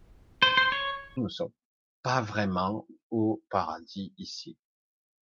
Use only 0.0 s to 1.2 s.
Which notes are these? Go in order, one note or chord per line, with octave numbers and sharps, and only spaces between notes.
C5
C5
C#5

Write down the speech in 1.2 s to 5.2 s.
Nous sommes pas vraiment au paradis ici.